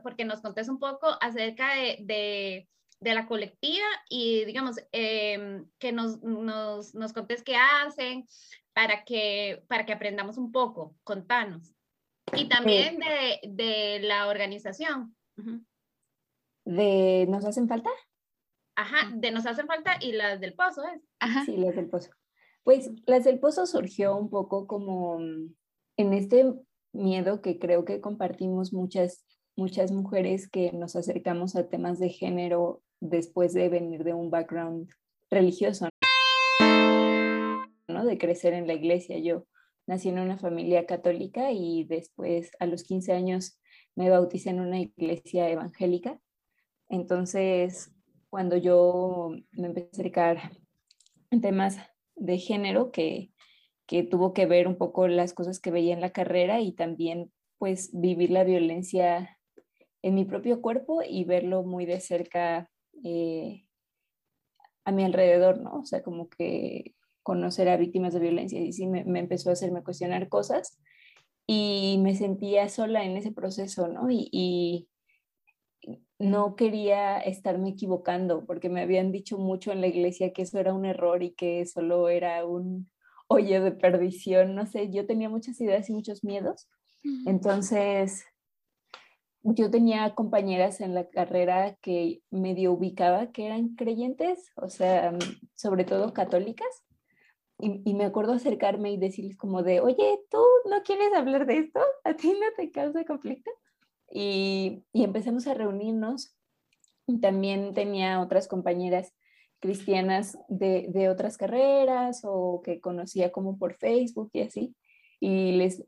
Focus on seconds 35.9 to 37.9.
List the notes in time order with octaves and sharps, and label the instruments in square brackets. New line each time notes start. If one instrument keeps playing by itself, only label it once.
[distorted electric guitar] C5
[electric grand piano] A3 D#4 A4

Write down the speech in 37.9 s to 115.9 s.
¿no? De crecer en la iglesia. Yo nací en una familia católica y después a los 15 años me bauticé en una iglesia evangélica. Entonces, cuando yo me empecé a acercar temas de género que, que tuvo que ver un poco las cosas que veía en la carrera y también pues vivir la violencia en mi propio cuerpo y verlo muy de cerca eh, a mi alrededor, ¿no? O sea, como que conocer a víctimas de violencia y sí me, me, empezó a hacerme cuestionar cosas y me sentía sola en ese proceso, ¿no? Y, y no quería estarme equivocando porque me habían dicho mucho en la iglesia que eso era un error y que solo era un hoyo de perdición, no sé, yo tenía muchas ideas y muchos miedos. Entonces, yo tenía compañeras en la carrera que medio ubicaba que eran creyentes, o sea, sobre todo católicas. Y, y, me acuerdo acercarme y decirles como de, oye, ¿tú no quieres hablar de esto? ¿A ti no te causa conflicto? Y, y empezamos a reunirnos. También tenía otras compañeras cristianas de, otras carreras o que conocía como por Facebook y así. Y les,